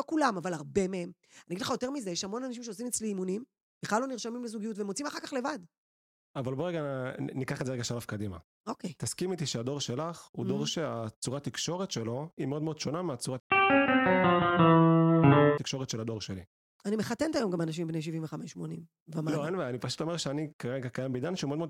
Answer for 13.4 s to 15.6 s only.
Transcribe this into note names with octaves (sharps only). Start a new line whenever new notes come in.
G4
C#4
C4
F#3
F3
F3
E3
C#3
D3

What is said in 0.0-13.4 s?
לא כולם, אבל הרבה מהם. אני אגיד לך יותר מזה, יש המון אנשים שעושים אצלי אימונים, בכלל לא נרשמים לזוגיות, ומוצאים אחר כך לבד. אבל בוא רגע ניקח את זה רגע שלב קדימה. אוקיי. תסכים איתי שהדור שלך הוא Mhm. דור שהצורת תקשורת שלו היא מאוד מאוד שונה מהצורת